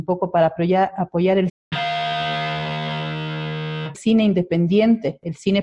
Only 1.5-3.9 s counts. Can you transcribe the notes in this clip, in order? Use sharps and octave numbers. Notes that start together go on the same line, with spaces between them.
D#3 F5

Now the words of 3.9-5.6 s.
cine independiente, el cine